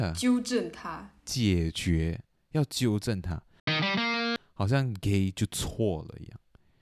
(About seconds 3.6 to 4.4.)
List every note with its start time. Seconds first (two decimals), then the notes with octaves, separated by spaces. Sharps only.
3.68 D#3
3.83 G3
3.98 A#3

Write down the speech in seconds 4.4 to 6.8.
好像 gay 就错了一样，